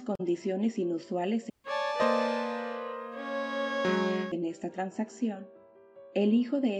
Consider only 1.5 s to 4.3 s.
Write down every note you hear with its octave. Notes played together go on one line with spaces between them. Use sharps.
C#5 D5 G#5 A5
A#3 B4 C5 D#5
C#4 C#5
F#3 G#3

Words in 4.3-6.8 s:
en esta transacción, el hijo de